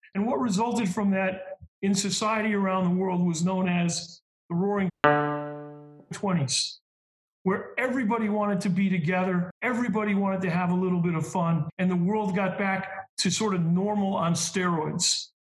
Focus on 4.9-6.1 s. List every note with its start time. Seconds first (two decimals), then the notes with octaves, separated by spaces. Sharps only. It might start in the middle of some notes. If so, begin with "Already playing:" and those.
5.04 D3